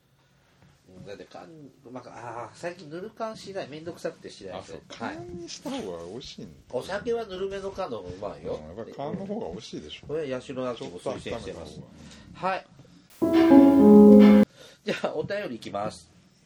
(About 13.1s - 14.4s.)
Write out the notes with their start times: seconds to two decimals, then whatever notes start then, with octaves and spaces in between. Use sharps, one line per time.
13.22 E4
13.50 C#4
13.79 G#3
14.08 C4